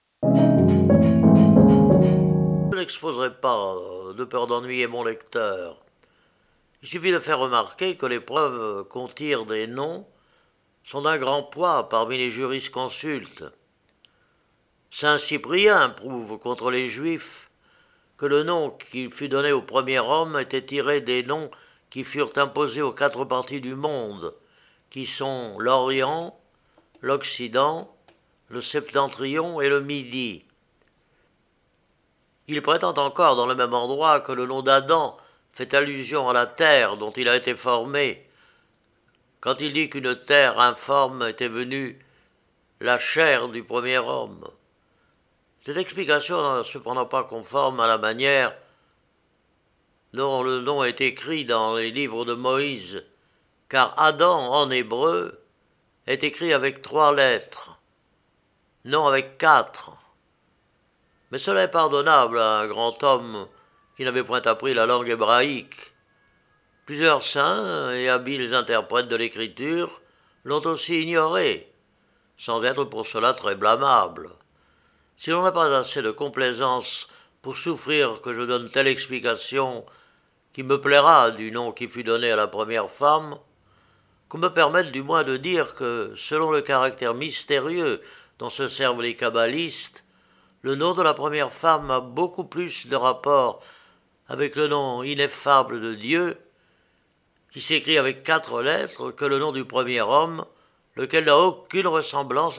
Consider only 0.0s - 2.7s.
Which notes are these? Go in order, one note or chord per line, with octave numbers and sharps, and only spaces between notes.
C3 E3 G#3 C#4 D#5
E5
D#4 D#5
F#2 D#3 G#3
A2 E3 C4 C#5
G#2 E3 A3 C4
D#2 C#3 G#3 C#4 C5
D#3 F#3 C#5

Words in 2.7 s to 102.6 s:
n'exposerai pas de peur d'ennuyer mon lecteur. Il suffit de faire remarquer que les preuves qu'on tire des noms sont d'un grand poids parmi les jurisconsultes. Saint Cyprien prouve contre les Juifs que le nom qui fut donné au premier homme était tiré des noms qui furent imposés aux quatre parties du monde, qui sont l'Orient, l'Occident, le Septentrion et le Midi. Il prétend encore dans le même endroit que le nom d'Adam fait allusion à la terre dont il a été formé, quand il dit qu'une terre informe était venue la chair du premier homme. Cette explication n'est cependant pas conforme à la manière dont le nom est écrit dans les livres de Moïse, car Adam en hébreu est écrit avec trois lettres, non avec quatre. Mais cela est pardonnable à un grand homme qui n'avait point appris la langue hébraïque. Plusieurs saints et habiles interprètes de l'écriture l'ont aussi ignoré, sans être pour cela très blâmable. Si l'on n'a pas assez de complaisance pour souffrir que je donne telle explication qui me plaira du nom qui fut donné à la première femme, qu'on me permette du moins de dire que, selon le caractère mystérieux dont se servent les kabbalistes, le nom de la première femme a beaucoup plus de rapport avec le nom ineffable de Dieu, qui s'écrit avec quatre lettres, que le nom du premier homme, lequel n'a aucune ressemblance